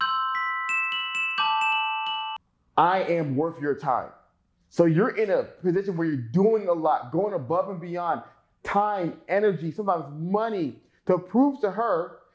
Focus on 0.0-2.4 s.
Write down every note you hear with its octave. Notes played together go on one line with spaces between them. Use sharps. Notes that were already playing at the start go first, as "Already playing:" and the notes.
C6 E6 G6 F#7
B6
E7
F#7
E7
A5 D6 G6 F#7
E7
F#7
F#7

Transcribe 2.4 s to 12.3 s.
I am worth your time. So you're in a position where you're doing a lot, going above and beyond time, energy, sometimes money to prove to her